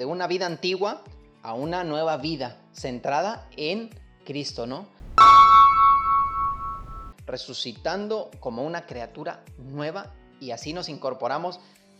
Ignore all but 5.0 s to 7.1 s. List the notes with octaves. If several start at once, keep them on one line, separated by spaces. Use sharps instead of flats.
C#6 E6